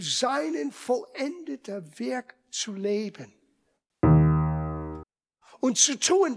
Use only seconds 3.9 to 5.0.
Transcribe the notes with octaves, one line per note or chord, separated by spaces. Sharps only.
D#2